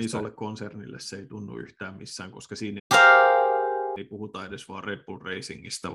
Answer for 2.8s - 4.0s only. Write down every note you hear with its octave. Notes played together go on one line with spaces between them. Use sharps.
G4 G#4 A#4 C5 F5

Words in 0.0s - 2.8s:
tästä... isolle konsernille se ei tunnu yhtään missään, koska siinä